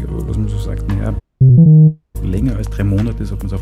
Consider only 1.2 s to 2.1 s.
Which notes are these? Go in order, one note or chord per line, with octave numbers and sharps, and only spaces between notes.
C3
B2
E3
D#3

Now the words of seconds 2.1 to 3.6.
länger als drei Monate sollte man es